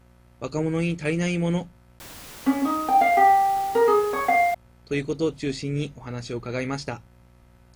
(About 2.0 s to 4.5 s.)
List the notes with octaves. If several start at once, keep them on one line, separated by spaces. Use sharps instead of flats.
C#4
D#4
G5
F5
G4
A#4
G#4
C#5
F5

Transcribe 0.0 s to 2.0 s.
若者に足りないもの